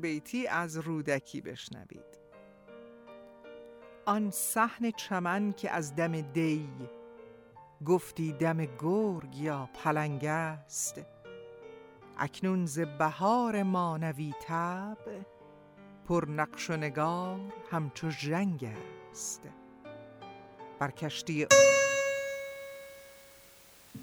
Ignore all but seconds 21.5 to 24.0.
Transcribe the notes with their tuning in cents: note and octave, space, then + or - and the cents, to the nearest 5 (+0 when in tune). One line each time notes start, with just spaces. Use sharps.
C#5 -10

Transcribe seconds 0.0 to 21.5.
بیتی از رودکی بشنوید. آن صحن چمن که از دم دی گفتی دم گرگ یا پلنگ است. اکنون ز بهار مانوی تب پر نقش و نگار همچو ژنگ است. بر کشتی